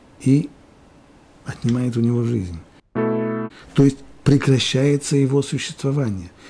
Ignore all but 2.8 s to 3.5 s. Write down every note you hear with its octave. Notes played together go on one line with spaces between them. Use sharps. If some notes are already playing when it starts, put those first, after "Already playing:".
B2 A3 E4 A4